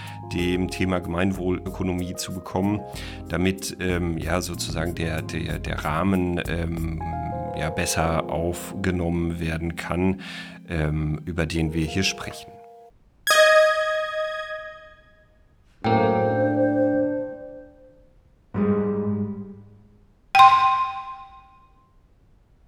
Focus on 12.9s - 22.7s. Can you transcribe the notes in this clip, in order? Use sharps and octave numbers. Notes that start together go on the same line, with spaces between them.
D#5 G#6
F#2 A2 A#3 C5 G5
D4
G#2 G3 G#3
G5 C6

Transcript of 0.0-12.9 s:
dem Thema Gemeinwohlökonomie zu bekommen, damit ähm, ja sozusagen der, der, der Rahmen ähm, ja besser aufgenommen werden kann, ähm, über den wir hier sprechen.